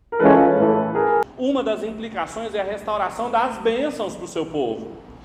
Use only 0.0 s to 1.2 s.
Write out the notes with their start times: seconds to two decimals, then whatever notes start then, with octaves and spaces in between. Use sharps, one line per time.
0.12 A#4
0.19 E3 G#3 C#4 F4 A4 B4
0.57 A2 E3 A3
0.95 G#4 A#4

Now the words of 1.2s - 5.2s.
uma das implicações é a restauração das bênçãos para o seu povo.